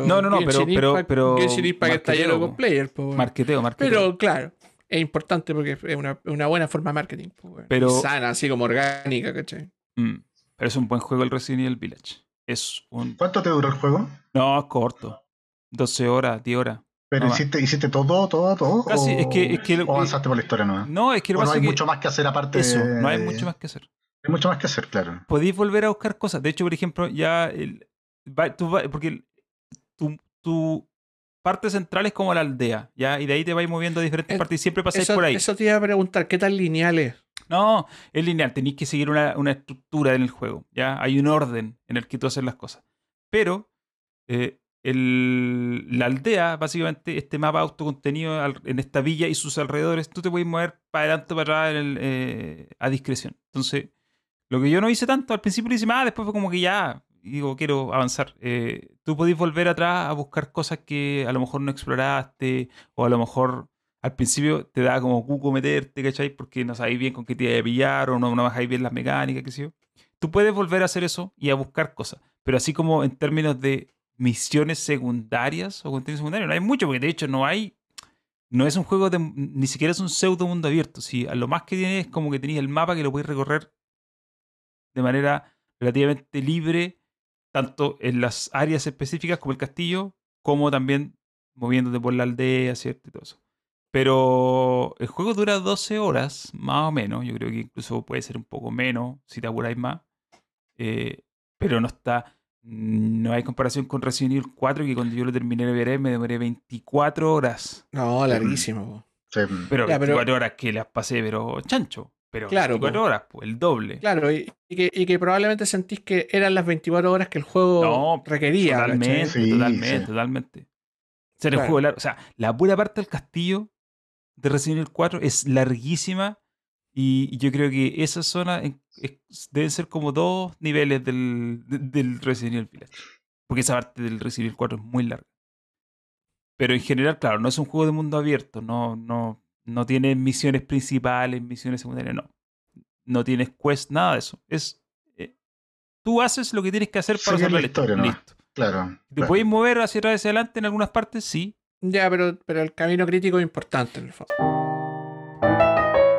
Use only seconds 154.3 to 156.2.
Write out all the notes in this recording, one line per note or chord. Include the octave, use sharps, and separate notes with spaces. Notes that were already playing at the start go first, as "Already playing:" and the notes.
Already playing: D5
C3 D#3
A2 E3 D5
E5
D#5
C#5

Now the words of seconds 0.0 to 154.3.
No, no, no, pero. pero, pero está lleno de cosplayers. Marketeo, marketeo. Pero claro, es importante porque es una, una buena forma de marketing. pero, sana, así como orgánica, ¿cachai? Mm. Pero es un buen juego el Resident Evil Village. Es un... ¿Cuánto te duró el juego? No, es corto. 12 horas, 10 horas. ¿Pero hiciste, hiciste, todo, todo, todo? Casi, es que, es que ¿O avanzaste por la historia nueva? No, es que no hay mucho más que hacer aparte Eso, no hay mucho más que hacer. Hay mucho más que hacer, claro. Podéis volver a buscar cosas. De hecho, por ejemplo, ya... El, porque tu, tu, parte central es como la aldea, ¿ya? Y de ahí te vais moviendo a diferentes partes y siempre pasáis por ahí. Eso te iba a preguntar, ¿qué tan lineal es? No, es lineal, tenéis que seguir una, estructura en el juego, ¿ya? Hay un orden en el que tú haces las cosas. Pero eh, la aldea, básicamente, este mapa autocontenido en esta villa y sus alrededores, tú te puedes mover para adelante o para atrás eh, a discreción. Entonces, lo que yo no hice tanto, al principio lo hice más, después fue como que ya, digo, quiero avanzar. Eh, tú podés volver atrás a buscar cosas que a lo mejor no exploraste o a lo mejor al principio te da como cuco meterte, ¿cachai? Porque no sabéis bien con qué te iba a pillar o no, no bajáis bien las mecánicas, qué sé yo. Tú puedes volver a hacer eso y a buscar cosas, pero así como en términos de misiones secundarias o contenido secundario, no hay mucho, porque de hecho no hay. No es un juego de. Ni siquiera es un pseudo mundo abierto. Si a lo más que tiene es como que tenéis el mapa que lo podéis recorrer de manera relativamente libre, tanto en las áreas específicas como el castillo, como también moviéndote por la aldea, ¿cierto? Y todo eso. Pero el juego dura 12 horas, más o menos. Yo creo que incluso puede ser un poco menos si te apuráis más. Eh, pero no está. No hay comparación con Resident Evil 4, que cuando yo lo terminé de ver me demoré 24 horas. No, larguísimo. Pero 24 horas que las pasé, pero chancho. Pero claro, 24 horas, pues el doble. Claro, y, que, probablemente sentís que eran las 24 horas que el juego requería. Totalmente, totalmente, totalmente. Ser el juego largo. O sea, la pura parte del castillo de Resident Evil 4 es larguísima y yo creo que esa zona deben ser como dos niveles del, del Resident Evil Village. Porque esa parte del Resident Evil 4 es muy larga. Pero en general, claro, no es un juego de mundo abierto, no, no, no tiene misiones principales, misiones secundarias, no. No tienes quest, nada de eso. Es. eh, tú haces lo que tienes que hacer para hacer la la historia. Listo. Claro. ¿Te claro. podéis mover hacia atrás hacia adelante en algunas partes? Sí. Ya, pero, pero el camino crítico es importante en el fondo.